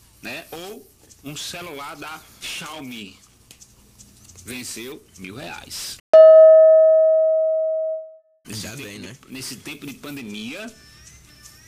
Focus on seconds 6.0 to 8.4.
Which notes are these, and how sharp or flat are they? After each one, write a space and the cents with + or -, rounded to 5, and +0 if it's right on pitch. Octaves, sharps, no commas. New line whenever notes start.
D#5 +40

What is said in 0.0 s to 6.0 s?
né? Ou um celular da Xiaomi. Venceu mil reais.